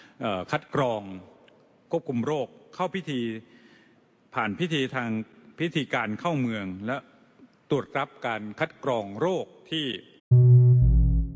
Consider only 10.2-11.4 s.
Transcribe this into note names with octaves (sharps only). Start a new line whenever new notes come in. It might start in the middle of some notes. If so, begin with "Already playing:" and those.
B2
A1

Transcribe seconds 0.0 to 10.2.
คัดกรองควบคุมโรคเข้าพิธีผ่านพิธีทางพิธีการเข้าเมือง และตรวจรับการคัดกรองโรคที่